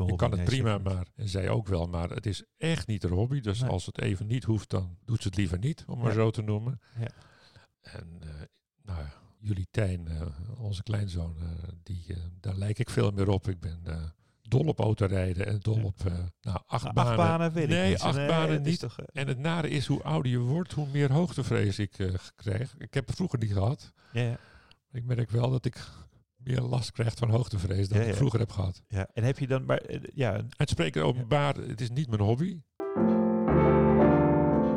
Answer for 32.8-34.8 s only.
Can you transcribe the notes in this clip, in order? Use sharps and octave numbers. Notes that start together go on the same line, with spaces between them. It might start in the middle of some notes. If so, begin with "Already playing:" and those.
Already playing: E4 G4
A2 F3 A#3
D2 D3 F3 G4
A4
E4 G4
G4
E2 D3 G3 A#3 D4 F4
E3 A3 C4